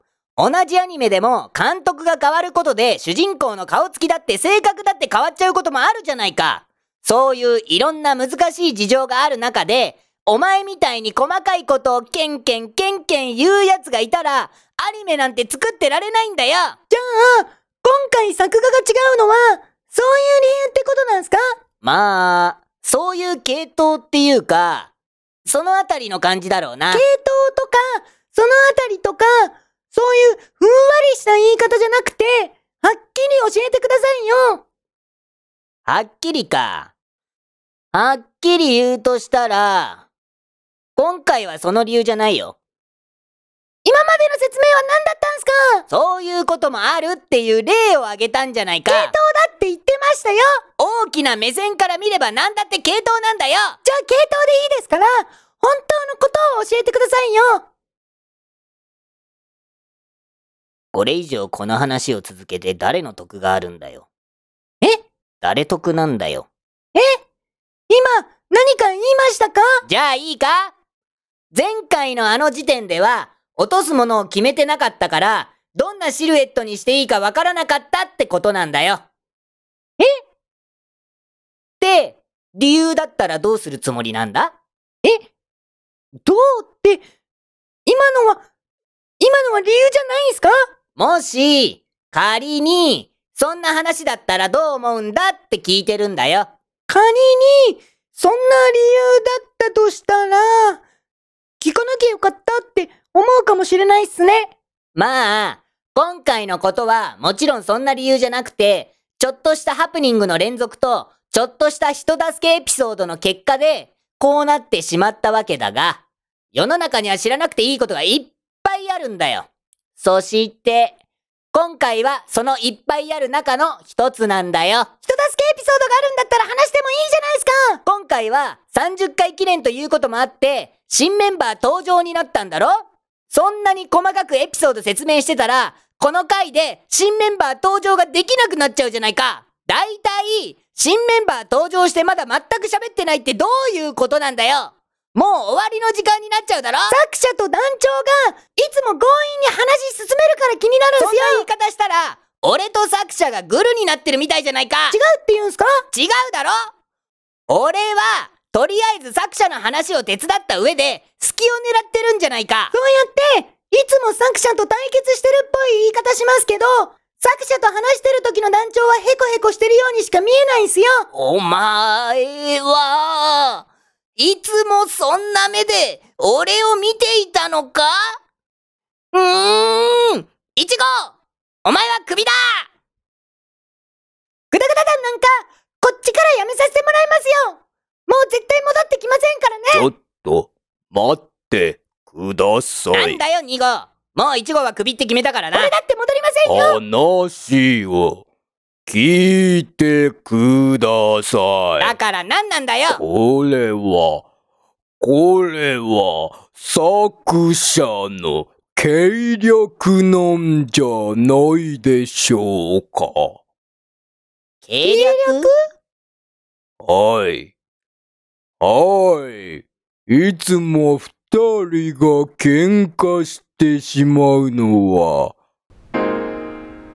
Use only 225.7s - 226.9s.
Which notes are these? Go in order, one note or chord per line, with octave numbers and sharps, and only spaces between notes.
A#2 G#3 A#3 C4 D#4 F#4